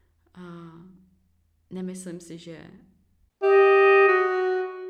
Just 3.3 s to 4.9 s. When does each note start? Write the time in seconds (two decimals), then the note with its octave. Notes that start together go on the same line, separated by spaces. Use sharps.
3.43 G4 D#5
4.08 F#4